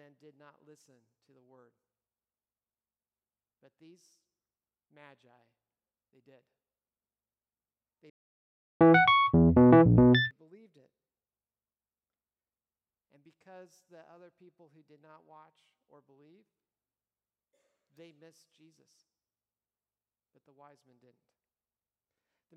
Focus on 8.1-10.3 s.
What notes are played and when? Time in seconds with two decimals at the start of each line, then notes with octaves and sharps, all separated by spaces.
8.81 E3
8.94 F#5
9.08 C#6
9.34 E2
9.56 B2
9.72 E3
9.86 A#1
9.97 B2
10.15 A6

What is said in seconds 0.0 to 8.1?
then did not listen to the word? But these magi, they did. They